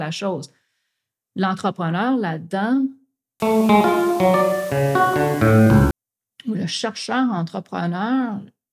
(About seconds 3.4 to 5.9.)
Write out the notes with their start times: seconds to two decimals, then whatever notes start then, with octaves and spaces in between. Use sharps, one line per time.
3.42 A3
3.69 G#3
3.84 F4
4.20 F#3
4.34 D5
4.72 C#3
4.95 F#4
5.16 D3
5.41 A2
5.70 C#2